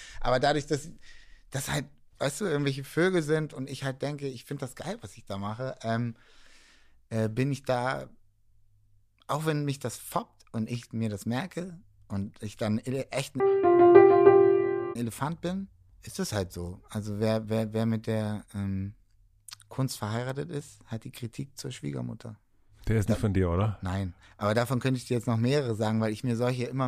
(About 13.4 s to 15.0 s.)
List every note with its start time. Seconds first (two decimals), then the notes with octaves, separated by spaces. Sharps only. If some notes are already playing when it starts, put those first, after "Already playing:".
Already playing: G4
13.63 F4
13.79 F4
13.95 G4
14.10 F4
14.26 G4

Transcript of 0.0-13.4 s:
Aber dadurch, dass, dass halt, weißt du, irgendwelche Vögel sind und ich halt denke, ich finde das geil, was ich da mache, ähm, äh, bin ich da, auch wenn mich das foppt und ich mir das merke und ich dann echt ein